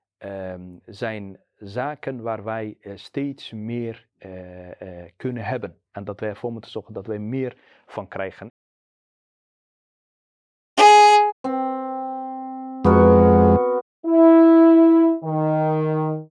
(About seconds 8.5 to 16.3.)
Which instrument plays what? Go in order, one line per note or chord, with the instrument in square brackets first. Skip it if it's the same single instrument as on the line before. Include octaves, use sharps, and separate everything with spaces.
[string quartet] G#4
[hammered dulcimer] C4
[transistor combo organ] F2 G#3 [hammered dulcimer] B3 F#4 A#4
[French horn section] E4
D#3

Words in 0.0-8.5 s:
ehm, zijn zaken waar wij eh, steeds meer eh, eh, kunnen hebben. En dat wij ervoor moeten zorgen dat wij meer van krijgen.